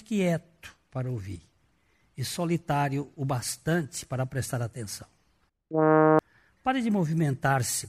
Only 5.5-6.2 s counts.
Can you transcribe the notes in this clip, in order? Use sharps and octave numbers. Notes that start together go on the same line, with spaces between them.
D#3